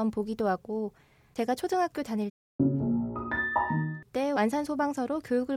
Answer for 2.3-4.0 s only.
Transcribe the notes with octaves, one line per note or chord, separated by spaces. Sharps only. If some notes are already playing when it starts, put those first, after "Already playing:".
C#3
A#1
D#6
A6
A#5
D#3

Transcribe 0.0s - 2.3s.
번 보기도 하고 제가 초등학교 다닐